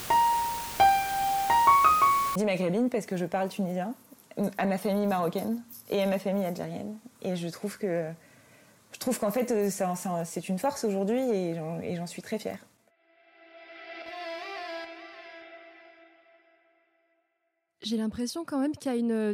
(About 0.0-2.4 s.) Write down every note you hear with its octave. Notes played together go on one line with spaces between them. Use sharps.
A#5
G5
A#5
C#6
D#6
C#6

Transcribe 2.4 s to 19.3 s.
dis maghrébine parce que je parle tunisien à ma famille marocaine et à ma famille algérienne et je trouve que je trouve qu'en fait c'est une force aujourd'hui et j'en suis très fière. J'ai l'impression quand même qu'il y a une